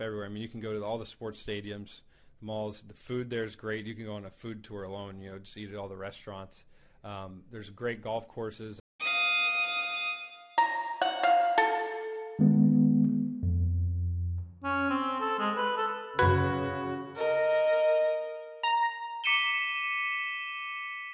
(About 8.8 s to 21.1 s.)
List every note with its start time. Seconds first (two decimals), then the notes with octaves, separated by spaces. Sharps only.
9.00 F5 D#6
10.58 A#5
11.02 F#5
11.23 F5
11.58 A4
12.39 D#3 G#3 B3
13.43 F2
14.64 C#4
14.90 C4
15.20 A4
15.39 G#3
15.57 B4
15.77 A4
16.19 F#2 C#3 F#4 B4 G#6
17.16 A#4 D#5
18.63 A#5
19.24 D6 B6 C#7 D#7 E7 G7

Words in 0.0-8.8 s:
everywhere. I mean, you can go to all the sports stadiums, the malls. The food there is great. You can go on a food tour alone. You know, just eat at all the restaurants. Um, there's great golf courses.